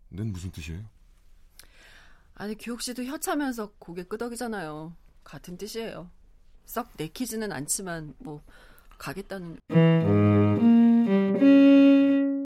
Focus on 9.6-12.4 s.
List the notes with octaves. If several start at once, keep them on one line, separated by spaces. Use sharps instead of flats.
E3
G#2
A#3
G3
C#4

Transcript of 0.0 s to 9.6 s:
는 무슨 뜻이에요? 아니, 규옥 씨도 혀차면서 고개 끄덕이잖아요. 같은 뜻이에요. 썩 내키지는 않지만, 뭐, 가겠다는